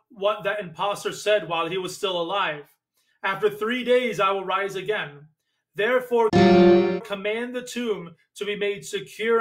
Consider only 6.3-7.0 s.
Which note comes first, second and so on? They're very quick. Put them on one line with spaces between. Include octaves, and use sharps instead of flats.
F4 G3 F#3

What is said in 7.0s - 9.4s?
command the tomb to be made secure